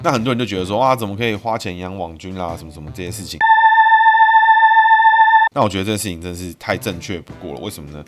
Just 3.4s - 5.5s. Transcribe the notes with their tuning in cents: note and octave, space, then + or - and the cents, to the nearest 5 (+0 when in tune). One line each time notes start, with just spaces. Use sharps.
A5 +15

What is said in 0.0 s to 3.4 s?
那很多人就觉得说，啊，怎么可以花钱沈阳网军啦，什么什么这些事情？